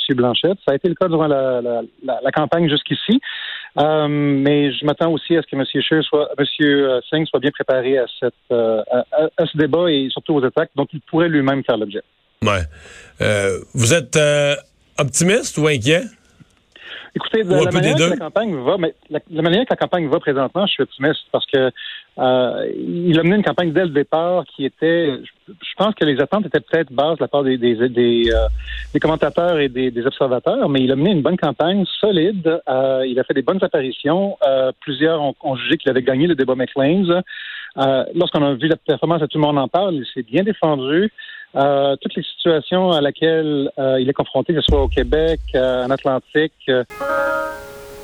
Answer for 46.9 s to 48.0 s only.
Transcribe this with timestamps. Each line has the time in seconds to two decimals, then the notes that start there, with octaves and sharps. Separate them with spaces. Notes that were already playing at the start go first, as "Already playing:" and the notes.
Already playing: G#4
47.00 C#4
47.09 D#4
47.17 C#4
47.26 D#4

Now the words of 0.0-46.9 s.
Blanchette. Ça a été le cas durant la, campagne jusqu'ici. Euh, mais je m'attends aussi à ce que M. Scheer soit, M. Euh, Singh soit bien préparé à, euh, ce débat et surtout aux attaques dont il pourrait lui-même faire l'objet. Ouais. vous êtes optimiste ou inquiet? Écoutez, la manière que la campagne va, mais la, manière que la campagne va présentement, je suis optimiste parce que euh, il a mené une campagne dès le départ qui était, je, pense que les attentes étaient peut-être basses de la part des des, des, euh, commentateurs et des, des, observateurs, mais il a mené une bonne campagne solide. Euh, il a fait des bonnes apparitions. Euh, plusieurs ont, ont jugé qu'il avait gagné le débat McLean's. Euh, lorsqu'on a vu la performance, tout le monde en parle. Il s'est bien défendu. Euh, toutes les situations à laquelle euh, il est confronté, que ce soit au Québec, euh, en Atlantique,